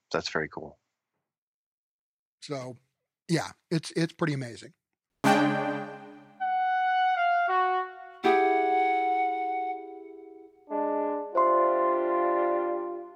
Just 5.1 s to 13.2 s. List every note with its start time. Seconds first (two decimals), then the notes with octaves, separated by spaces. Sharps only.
5.24 C#3 G#3 D4 G5
6.41 F#5
7.15 F5
7.48 F#4
8.24 E4 G4 G#4 F#5
10.70 G#3 D4
11.35 G3 D4 F4 C5 E5 C6